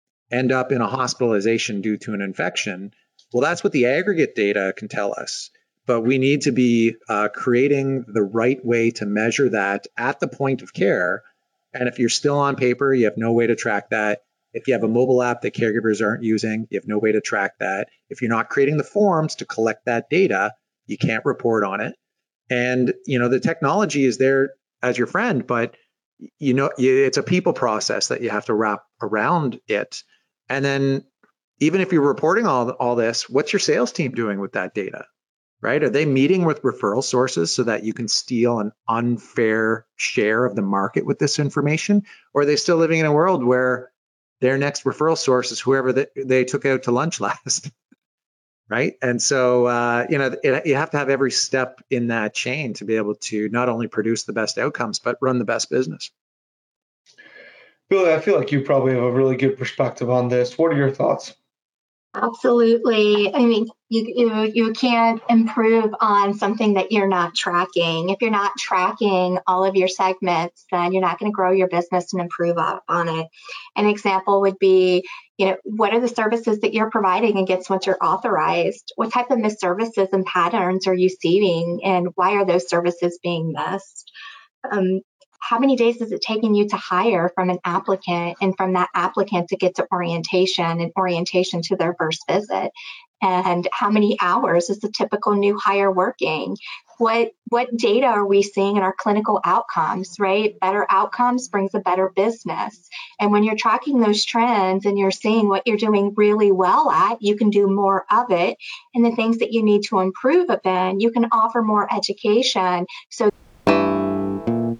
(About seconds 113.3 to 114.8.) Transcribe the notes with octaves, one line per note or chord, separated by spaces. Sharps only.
G2 E3 A3
A#2